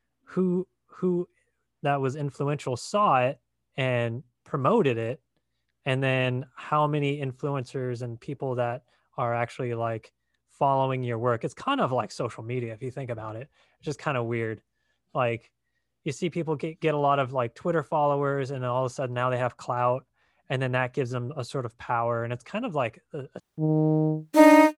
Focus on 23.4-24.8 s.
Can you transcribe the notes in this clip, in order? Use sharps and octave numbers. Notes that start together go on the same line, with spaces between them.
D#3
D4 D#4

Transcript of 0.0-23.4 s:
who who that was influential saw it and promoted it, and then how many influencers and people that are actually like following your work. It's kind of like social media if you think about it. It's just kind of weird. Like you see people get, get a lot of like Twitter followers and all of a sudden now they have clout and then that gives them a sort of power and it's kind of like a